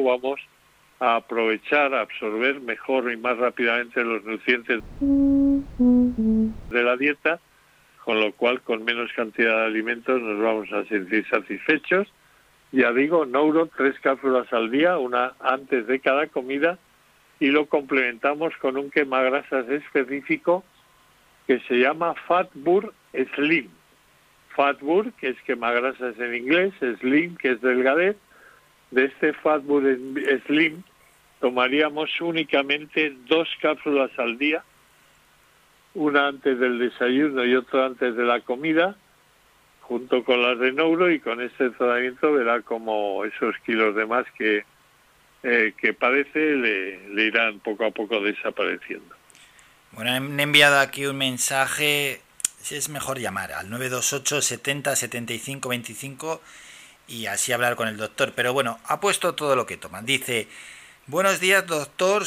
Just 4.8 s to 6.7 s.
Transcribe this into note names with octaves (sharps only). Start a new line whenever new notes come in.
C#4
B3
A3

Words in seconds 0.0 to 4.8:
vamos a aprovechar, a absorber mejor y más rápidamente los nutrientes